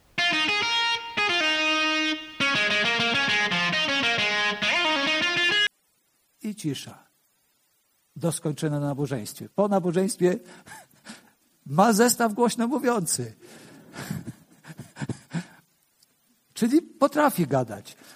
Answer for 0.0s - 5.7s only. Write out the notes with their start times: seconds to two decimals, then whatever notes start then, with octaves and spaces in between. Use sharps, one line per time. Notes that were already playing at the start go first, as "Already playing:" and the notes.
0.18 F4
0.33 D#4
0.49 G#4
0.63 A#4
1.18 G#4
1.29 F4
1.41 D#4
2.41 C#4
2.55 G#3
2.71 G#3
2.85 A#3
3.00 A#3
3.15 C#4
3.29 G#3
3.52 F3
3.73 D#4
3.88 C#4
4.03 A#3
4.18 G#3
4.63 G#3
4.74 F4
4.84 D#4
4.96 C#4
5.07 D#4
5.22 F4
5.37 F4
5.51 G#4